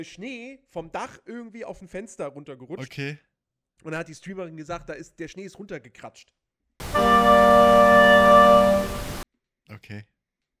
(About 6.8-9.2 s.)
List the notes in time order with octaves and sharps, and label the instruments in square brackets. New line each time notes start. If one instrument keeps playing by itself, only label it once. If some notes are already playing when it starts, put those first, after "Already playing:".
[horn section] G3 A#3 D5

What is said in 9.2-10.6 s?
okay.